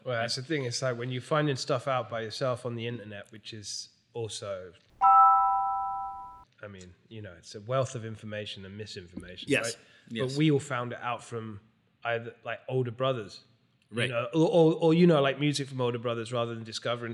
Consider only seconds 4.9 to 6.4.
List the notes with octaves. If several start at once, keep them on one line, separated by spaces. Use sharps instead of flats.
G5 B5 E6